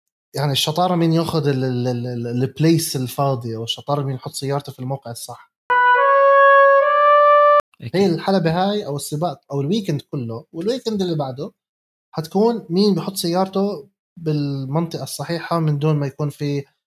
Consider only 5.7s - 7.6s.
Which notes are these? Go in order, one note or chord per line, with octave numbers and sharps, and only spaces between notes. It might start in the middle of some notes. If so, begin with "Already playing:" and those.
Already playing: B4
C#5
D5